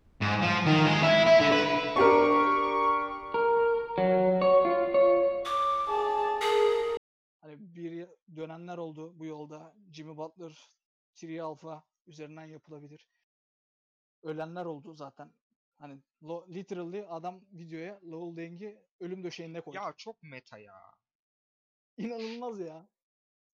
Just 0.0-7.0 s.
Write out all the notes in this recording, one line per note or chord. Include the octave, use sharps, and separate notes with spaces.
G#2
F3
D#3
G#3
E4
E4
D3
B4
D4 G4 A#4 C#6
A#4
F#3
C#5
F4
C#5
D6
G#4 A5
G#4 A#4